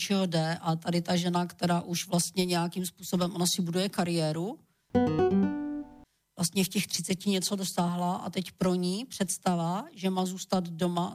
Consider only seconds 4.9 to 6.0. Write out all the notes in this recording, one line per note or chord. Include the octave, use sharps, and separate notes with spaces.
B3
D#3
F#4
G3
D4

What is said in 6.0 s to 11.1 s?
vlastně v těch 30 něco dosáhla a teď pro ní představa, že má zůstat doma